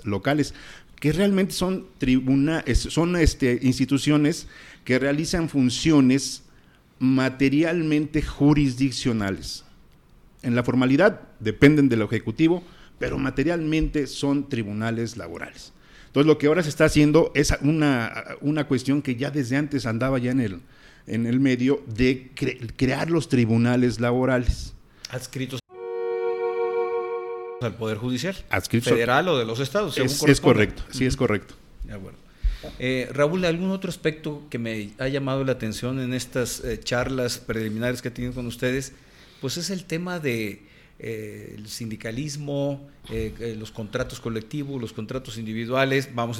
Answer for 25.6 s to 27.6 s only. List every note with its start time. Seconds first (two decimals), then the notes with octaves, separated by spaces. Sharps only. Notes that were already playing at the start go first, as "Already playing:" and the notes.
25.73 F#4 A#4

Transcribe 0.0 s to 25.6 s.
locales, que realmente son tribuna, son este, instituciones que realizan funciones materialmente jurisdiccionales. En la formalidad dependen del Ejecutivo, pero materialmente son tribunales laborales. Entonces lo que ahora se está haciendo es una, una cuestión que ya desde antes andaba ya en el, en el medio de crear los tribunales laborales. Adscritos